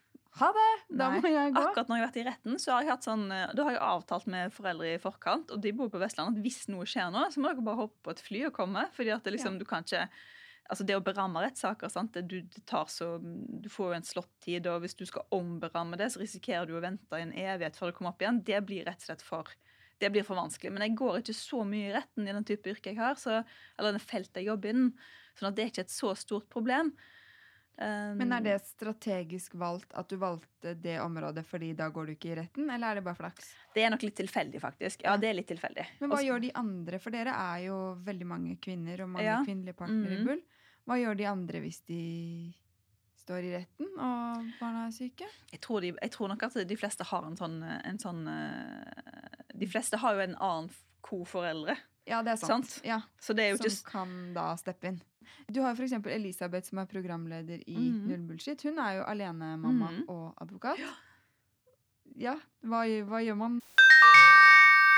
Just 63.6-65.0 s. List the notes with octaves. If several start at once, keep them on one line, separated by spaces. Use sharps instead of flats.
G6
A#6
D6
C#7